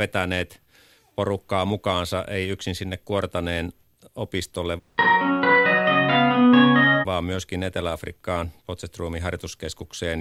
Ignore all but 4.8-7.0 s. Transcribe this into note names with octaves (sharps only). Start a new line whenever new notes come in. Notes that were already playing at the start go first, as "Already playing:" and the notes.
F#3 A#4
C#4
F#3 B4
F#3 D#5
C#3 D#5
B3 F5
B3
C#3 C#5
C#4 D#5